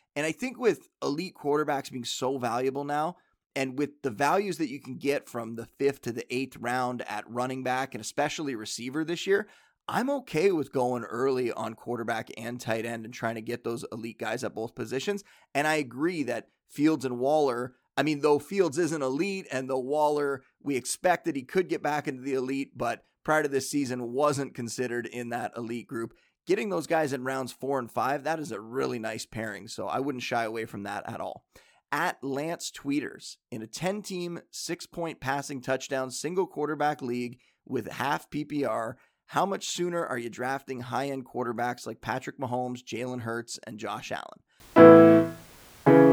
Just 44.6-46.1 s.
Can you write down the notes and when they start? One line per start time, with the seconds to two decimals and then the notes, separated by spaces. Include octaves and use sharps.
44.76 A2 E3 B3 E4
45.86 C#3 E3 C#4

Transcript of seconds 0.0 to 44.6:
And I think with elite quarterbacks being so valuable now, and with the values that you can get from the fifth to the eighth round at running back and especially receiver this year, I'm okay with going early on quarterback and tight end and trying to get those elite guys at both positions. And I agree that Fields and Waller, I mean, though Fields isn't elite and though Waller, we expect that he could get back into the elite, but prior to this season wasn't considered in that elite group. Getting those guys in rounds four and five, that is a really nice pairing. So I wouldn't shy away from that at all. At Lance Tweeters, in a 10 team, six point passing touchdown, single quarterback league with half PPR, how much sooner are you drafting high end quarterbacks like Patrick Mahomes, Jalen Hurts, and Josh Allen?